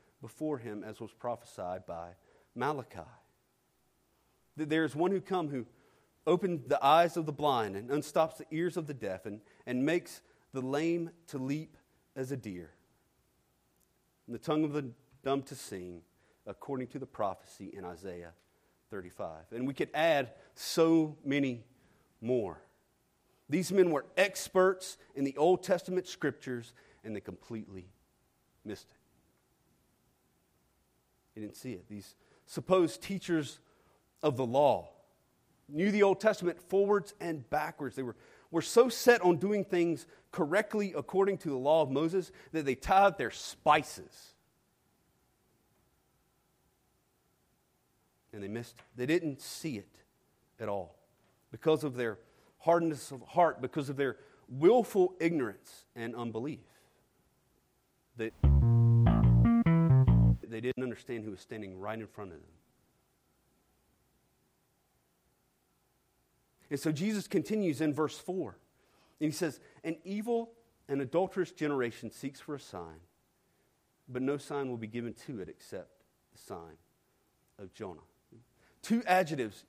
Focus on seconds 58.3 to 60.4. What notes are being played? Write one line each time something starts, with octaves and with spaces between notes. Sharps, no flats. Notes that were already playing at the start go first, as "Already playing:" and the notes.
C#2
A#2
A1
A#1
A#3
E3
C3
A#1